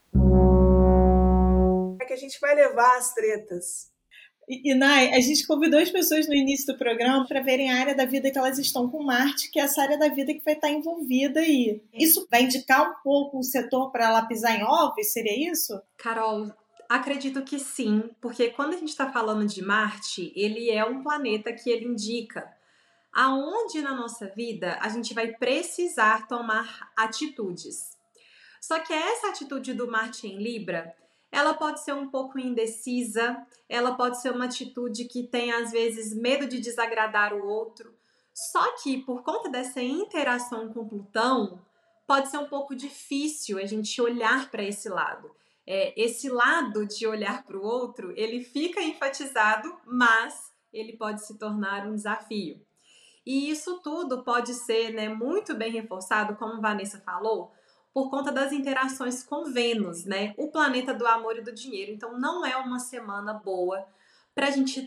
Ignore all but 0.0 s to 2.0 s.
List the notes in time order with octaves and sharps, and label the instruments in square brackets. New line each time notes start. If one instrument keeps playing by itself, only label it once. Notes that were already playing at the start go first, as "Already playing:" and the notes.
[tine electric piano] C2 [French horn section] F#3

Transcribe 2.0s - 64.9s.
é que a gente vai levar as tretas. E, Nai, a gente convidou as pessoas no início do programa para verem a área da vida que elas estão com Marte, que é essa área da vida que vai estar envolvida aí. Isso vai indicar um pouco o setor para ela pisar em ovos? Seria isso? Carol, acredito que sim, porque quando a gente está falando de Marte, ele é um planeta que ele indica aonde na nossa vida a gente vai precisar tomar atitudes. Só que essa atitude do Marte em Libra, ela pode ser um pouco indecisa, ela pode ser uma atitude que tem às vezes medo de desagradar o outro. Só que por conta dessa interação com Plutão, pode ser um pouco difícil a gente olhar para esse lado. É, esse lado de olhar para o outro, ele fica enfatizado, mas ele pode se tornar um desafio. E isso tudo pode ser né, muito bem reforçado, como Vanessa falou, por conta das interações com Vênus, né? O planeta do amor e do dinheiro. Então, não é uma semana boa para a gente